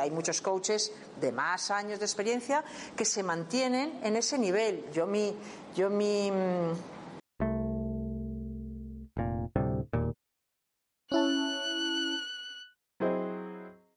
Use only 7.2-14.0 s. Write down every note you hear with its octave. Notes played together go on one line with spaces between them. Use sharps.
C2 A3
F1 A#2
D2 A2 C3 G3
E1 D#2 A#2
C#4 E4 A5 F#6
F#3 C4 E4 G#4 C5 D#5